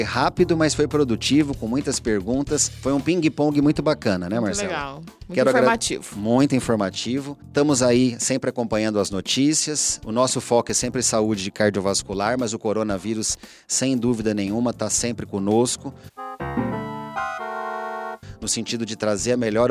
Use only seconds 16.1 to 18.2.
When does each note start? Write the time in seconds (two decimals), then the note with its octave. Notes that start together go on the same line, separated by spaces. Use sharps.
16.17 C4 G#4
16.40 C#2 A#5
16.57 A#2 G3 C4
16.71 D3 A3 E5 B5
17.16 E5 F#5 G5 C6 D#6 F6
17.39 A3 F#4 A#4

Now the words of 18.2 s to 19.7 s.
no sentido de trazer a melhor